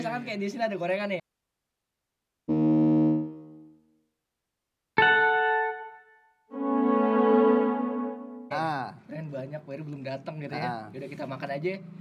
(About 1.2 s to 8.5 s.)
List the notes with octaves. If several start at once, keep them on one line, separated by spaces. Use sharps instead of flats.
D#2
A4 F#5
A3 B3 C#4